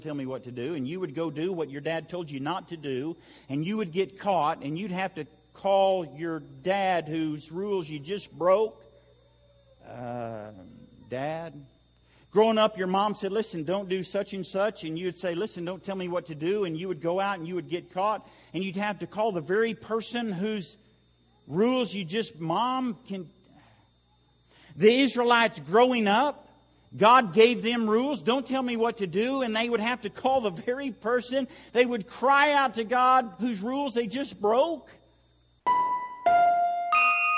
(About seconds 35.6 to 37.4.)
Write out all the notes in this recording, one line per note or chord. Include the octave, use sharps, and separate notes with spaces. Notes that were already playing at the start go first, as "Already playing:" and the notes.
B5
F5
D#6 D#7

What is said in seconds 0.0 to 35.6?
tell me what to do. And you would go do what your dad told you not to do, and you would get caught, and you'd have to call your dad, whose rules you just broke. Uh, dad. Growing up, your mom said, Listen, don't do such and such. And you would say, Listen, don't tell me what to do. And you would go out and you would get caught, and you'd have to call the very person whose rules you just, Mom, can. The Israelites growing up, God gave them rules. Don't tell me what to do. And they would have to call the very person. They would cry out to God whose rules they just broke